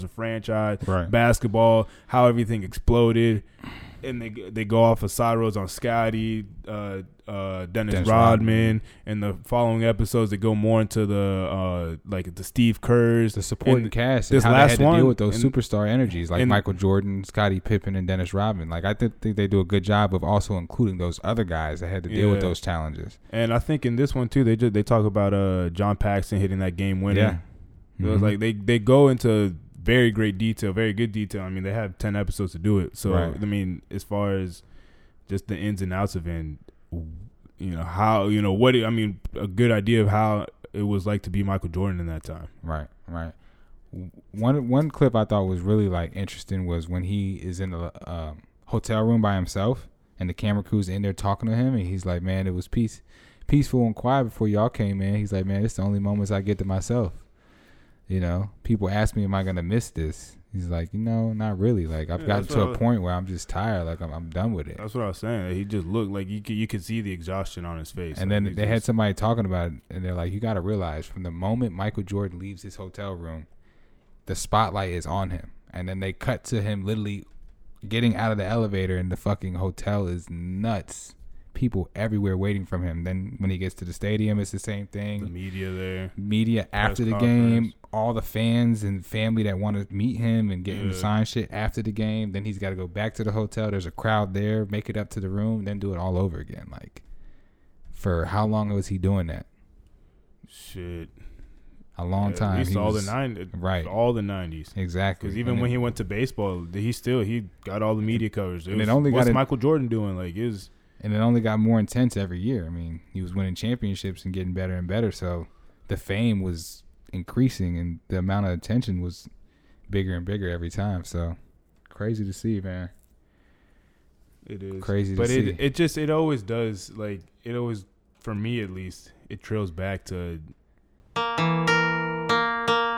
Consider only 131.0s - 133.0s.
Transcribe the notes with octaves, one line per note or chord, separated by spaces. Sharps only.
A#3
E3
A#4
A#3
A#3